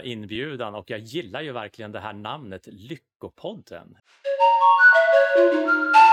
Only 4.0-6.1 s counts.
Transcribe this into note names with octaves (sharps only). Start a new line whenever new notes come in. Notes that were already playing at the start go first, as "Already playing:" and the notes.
C#5
A#5
C#6
F#6
E5
C#5
F4
D#4
F6
A5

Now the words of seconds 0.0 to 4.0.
inbjudan och jag gillar ju verkligen det här namnet Lyckopodden.